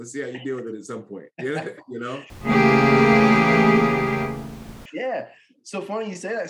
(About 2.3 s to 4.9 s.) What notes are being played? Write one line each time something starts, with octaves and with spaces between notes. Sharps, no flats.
C#3 E3 A3 A#3 G4 G#4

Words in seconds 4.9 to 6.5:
Yeah. So funny you say that.